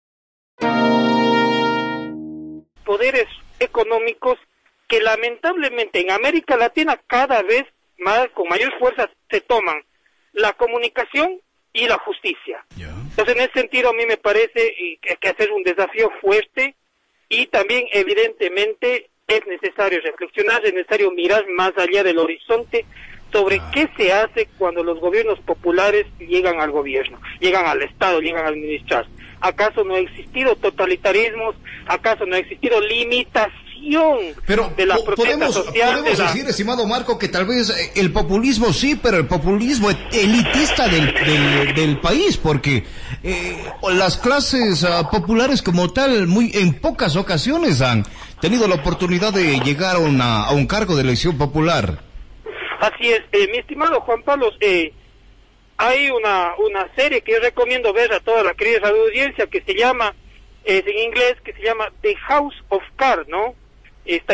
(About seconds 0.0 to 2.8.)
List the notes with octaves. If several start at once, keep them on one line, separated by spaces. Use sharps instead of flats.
D#2 C3 A#3 D#4 A#4